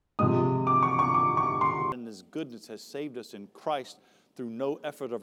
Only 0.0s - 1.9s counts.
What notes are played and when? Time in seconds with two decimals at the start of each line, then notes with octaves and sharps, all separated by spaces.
0.19 C3 F3 G#3 D#6
0.67 D6
0.83 C#6
0.99 C#6
1.14 D6
1.37 C#6
1.61 C6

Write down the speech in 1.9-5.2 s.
in His goodness has saved us in Christ through no effort of